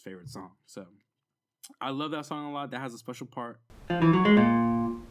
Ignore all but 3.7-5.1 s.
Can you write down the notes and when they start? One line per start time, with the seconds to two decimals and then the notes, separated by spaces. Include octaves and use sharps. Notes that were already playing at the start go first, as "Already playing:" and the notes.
3.90 F3
4.02 E3
4.13 F#3
4.25 G#3
4.37 A#2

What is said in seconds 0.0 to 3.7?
favorite song. So I love that song a lot. That has a special part